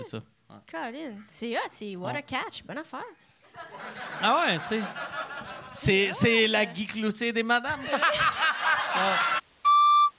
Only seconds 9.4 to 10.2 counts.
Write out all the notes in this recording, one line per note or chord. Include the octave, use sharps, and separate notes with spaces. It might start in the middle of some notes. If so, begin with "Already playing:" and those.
D6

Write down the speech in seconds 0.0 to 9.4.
C'est ça. Colin, c'est hot, c'est what a catch. Bonne affaire. Ah ouais, tu sais. C'est, c'est la Guy Cloutier des madames. Ah,